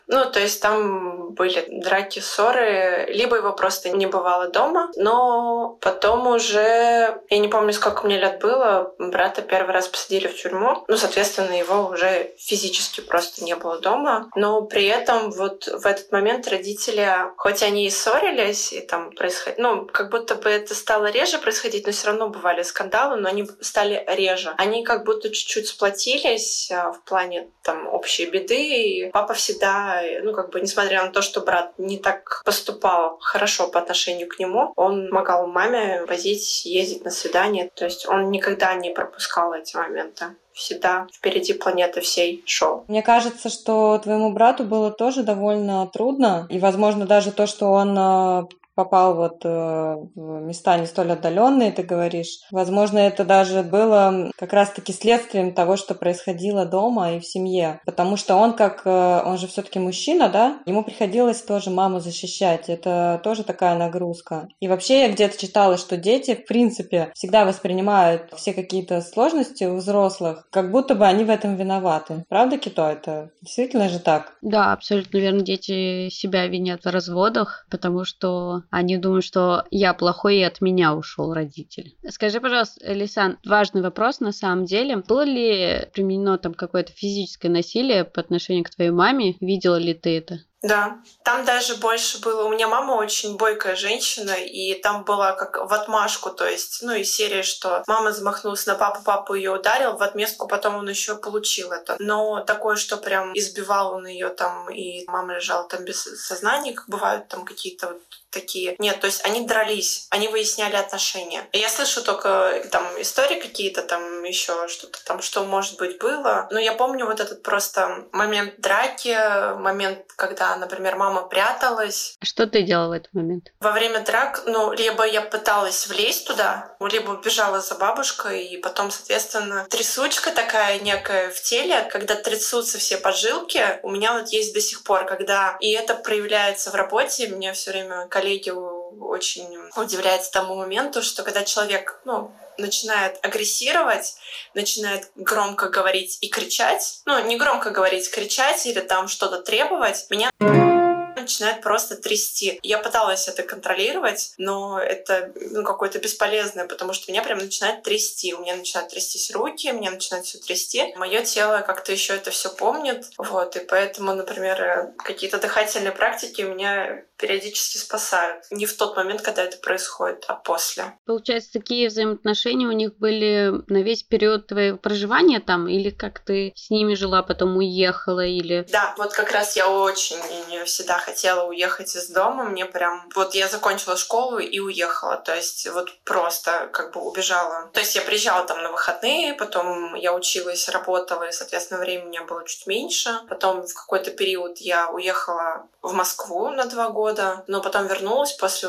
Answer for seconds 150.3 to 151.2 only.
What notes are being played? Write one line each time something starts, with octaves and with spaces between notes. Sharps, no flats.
G#3
C#3
F4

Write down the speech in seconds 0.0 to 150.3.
Ну, то есть там были драки, ссоры. Либо его просто не бывало дома, но потом уже, я не помню, сколько мне лет было, брата первый раз посадили в тюрьму. Ну, соответственно, его уже физически просто не было дома. Но при этом вот в этот момент родители, хоть они и ссорились, и там происходит, ну, как будто бы это стало реже происходить, но все равно бывали скандалы, но они стали реже. Они как будто чуть-чуть сплотились а, в плане там общей беды, и папа всегда, ну, как бы, несмотря на то, что брат не так поступал хорошо по отношению к нему, он помогал маме возить, ездить на свидание. То есть он никогда не пропускал эти моменты всегда впереди планеты всей шел. Мне кажется, что твоему брату было тоже довольно трудно, и, возможно, даже то, что он э, попал вот э, в места не столь отдаленные, ты говоришь. Возможно, это даже было как раз-таки следствием того, что происходило дома и в семье. Потому что он как, э, он же все-таки мужчина, да, ему приходилось тоже маму защищать. Это тоже такая нагрузка. И вообще я где-то читала, что дети, в принципе, всегда воспринимают все какие-то сложности у взрослых, как будто бы они в этом виноваты. Правда, Кито, это действительно же так? Да, абсолютно верно. Дети себя винят в разводах, потому что они думают, что я плохой и от меня ушел родитель. Скажи, пожалуйста, Лисан, важный вопрос на самом деле. Было ли применено там какое-то физическое насилие по отношению к твоей маме? Видела ли ты это? Да, там даже больше было. У меня мама очень бойкая женщина, и там была как в отмашку, то есть, ну и серия, что мама замахнулась на папу, папу ее ударил, в отместку потом он еще получил это. Но такое, что прям избивал он ее там, и мама лежала там без сознания, как бывают там какие-то вот такие. Нет, то есть они дрались, они выясняли отношения. Я слышу только там истории какие-то, там еще что-то там, что может быть было. Но я помню вот этот просто момент драки, момент, когда, например, мама пряталась. Что ты делала в этот момент? Во время драк, ну, либо я пыталась влезть туда, либо бежала за бабушкой, и потом, соответственно, трясучка такая некая в теле, когда трясутся все поджилки, у меня вот есть до сих пор, когда и это проявляется в работе, меня все время коллеги очень удивляются тому моменту, что когда человек, ну, начинает агрессировать, начинает громко говорить и кричать, ну, не громко говорить, кричать или там что-то требовать, меня